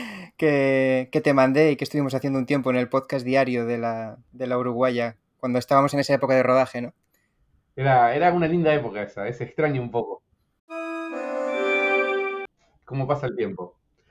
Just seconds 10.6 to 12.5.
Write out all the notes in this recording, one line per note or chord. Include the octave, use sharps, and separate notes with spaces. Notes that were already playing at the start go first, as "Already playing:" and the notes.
E4 D#6
B3 C4 D4
G4 D6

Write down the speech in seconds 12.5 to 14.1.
cómo pasa el tiempo.